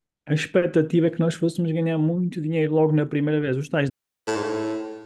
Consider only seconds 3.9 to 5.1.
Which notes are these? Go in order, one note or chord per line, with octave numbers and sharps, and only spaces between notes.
A2
G#2
A2